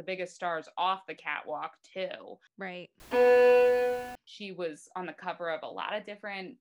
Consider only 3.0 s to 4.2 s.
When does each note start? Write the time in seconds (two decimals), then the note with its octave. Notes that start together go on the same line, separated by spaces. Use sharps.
3.12 B3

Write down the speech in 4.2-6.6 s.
She was on the cover of a lot of different